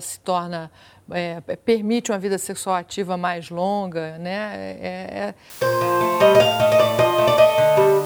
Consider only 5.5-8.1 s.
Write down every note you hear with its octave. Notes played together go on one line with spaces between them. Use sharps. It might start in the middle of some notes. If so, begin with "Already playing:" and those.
A#2 C5
F3
A3
G3 D#5
D#5
A2 F5
A3 D#5
D#5
A2 D5
F3 D#5
A3
D5
A3 D#5
D3
G3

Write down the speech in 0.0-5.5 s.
se torna é, permite uma vida sexual ativa mais longa, né? É, é,